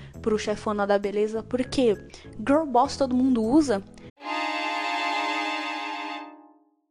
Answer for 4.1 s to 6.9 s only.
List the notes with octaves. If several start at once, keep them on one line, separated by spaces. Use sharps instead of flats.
D4 D#4 F4 G#4 A5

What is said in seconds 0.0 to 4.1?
pro chefona da beleza, porque Girl Boss todo mundo usa,